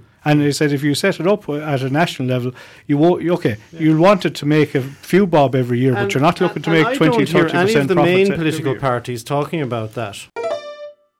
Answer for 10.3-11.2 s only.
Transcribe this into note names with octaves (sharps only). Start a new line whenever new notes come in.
A#4
E5
D5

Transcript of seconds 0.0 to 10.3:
And they said if you set it up at a national level, you won't. you- Okay, you'll want it to make a few bob every year, but you're not looking to and make I 20, don't hear any of the main political parties talking about that.